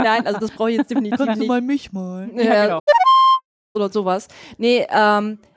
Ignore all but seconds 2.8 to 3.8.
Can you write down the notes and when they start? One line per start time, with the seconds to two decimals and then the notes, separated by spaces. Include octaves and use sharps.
2.88 D5
2.94 A#5
2.99 F#5
3.05 C6